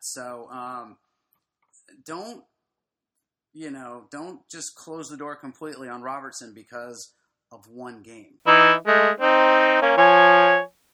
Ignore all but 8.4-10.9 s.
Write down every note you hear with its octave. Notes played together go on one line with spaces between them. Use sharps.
E3 D#4 E4
G#3 A3
C4 D#4
A#3 C#4
F3 C#5 G#5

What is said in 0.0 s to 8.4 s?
So um, don't you know? Don't just close the door completely on Robertson because of one game.